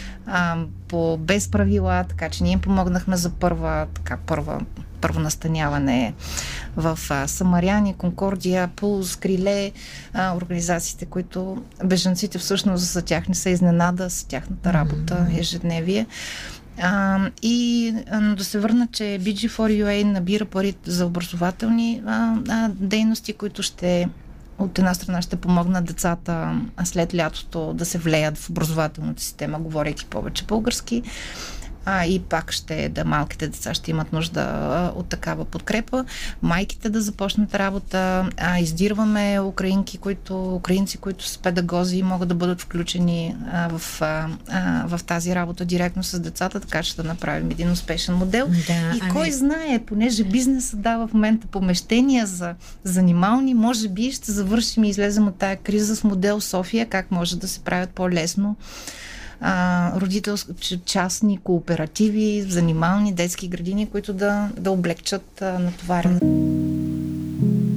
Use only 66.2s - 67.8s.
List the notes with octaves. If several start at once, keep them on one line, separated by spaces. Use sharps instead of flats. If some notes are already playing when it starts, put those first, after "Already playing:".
F2 D3 F#3 B3 D#4
C3 F3 G#3